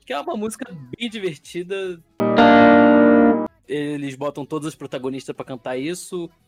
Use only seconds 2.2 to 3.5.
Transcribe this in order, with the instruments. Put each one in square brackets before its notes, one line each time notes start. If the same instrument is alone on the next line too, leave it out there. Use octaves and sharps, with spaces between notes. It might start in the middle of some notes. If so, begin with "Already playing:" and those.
Already playing: [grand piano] A#2 G3 D#4
[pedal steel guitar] A#3 D4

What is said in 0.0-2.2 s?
Que é uma música bem divertida.